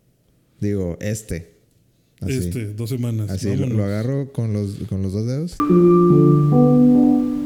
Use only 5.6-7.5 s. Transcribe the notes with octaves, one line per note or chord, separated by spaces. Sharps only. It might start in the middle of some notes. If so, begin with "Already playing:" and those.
Already playing: D4 D6
F3
D3
B3
D4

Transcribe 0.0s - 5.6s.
Digo, este. Este, dos semanas. Así lo, agarro con los, con los dos dedos.